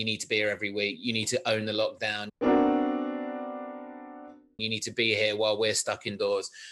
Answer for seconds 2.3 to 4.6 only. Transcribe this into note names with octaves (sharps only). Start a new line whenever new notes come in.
B3 C4 D4 F#4 A#4